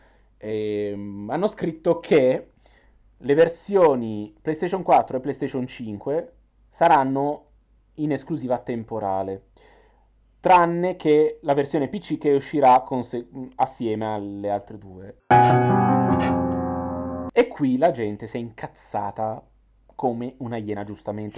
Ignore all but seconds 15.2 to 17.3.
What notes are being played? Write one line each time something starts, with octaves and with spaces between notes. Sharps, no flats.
B2 F#5 G#5
B2
G3
C4
F2
F2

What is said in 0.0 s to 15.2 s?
ehm, hanno scritto che le versioni PlayStation 4 e PlayStation 5 saranno in esclusiva temporale, tranne che la versione PC che uscirà conse- assieme alle altre due.